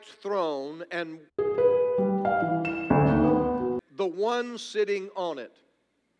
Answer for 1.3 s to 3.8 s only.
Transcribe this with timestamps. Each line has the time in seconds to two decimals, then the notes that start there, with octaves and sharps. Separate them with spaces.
1.38 G#4
1.58 B4
1.98 G3
2.25 F5
2.42 E3
2.65 E7
2.90 D2
3.09 D#2
3.24 B3
3.60 F#4